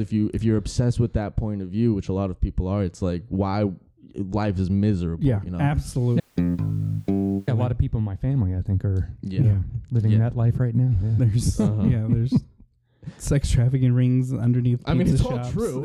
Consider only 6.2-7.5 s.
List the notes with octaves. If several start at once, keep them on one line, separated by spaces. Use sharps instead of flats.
F2
G#1
G2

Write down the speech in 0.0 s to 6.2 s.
if you if you're obsessed with that point of view, which a lot of people are, it's like why life is miserable. Yeah, you know. absolutely.